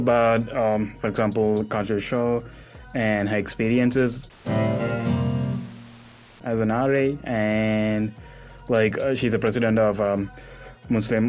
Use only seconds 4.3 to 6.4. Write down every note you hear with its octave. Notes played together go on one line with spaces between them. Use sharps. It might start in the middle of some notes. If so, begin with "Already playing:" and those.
D2 A2 C3 G3 C4 F4
A#2
F2 C3 G3 A#3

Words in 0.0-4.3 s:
about, um, for example, culture show and her experiences